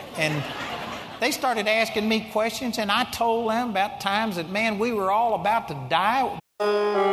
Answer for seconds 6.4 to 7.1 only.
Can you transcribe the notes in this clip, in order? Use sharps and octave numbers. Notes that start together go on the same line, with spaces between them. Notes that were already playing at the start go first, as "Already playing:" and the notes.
G#3
G3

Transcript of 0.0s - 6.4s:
And they started asking me questions, and I told them about times that, man, we were all about to die.